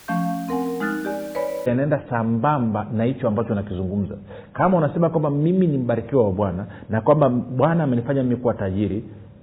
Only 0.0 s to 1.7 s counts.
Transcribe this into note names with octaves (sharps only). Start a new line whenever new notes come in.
F3 A3 C#4 F5 C#6 G6
C4 A#4 F#5 G#5
G#3 D#4 F6 F#6 A6
G4 D5 G#5
B4 C#5 D5 G#5 B5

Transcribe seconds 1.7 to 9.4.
yanaenda sambamba na hicho ambacho unakizungumza. Kama unasema kwamba mimi ni mbarikiwa wa bwana na kwamba bwana amenifanya mimi kuwa tajiri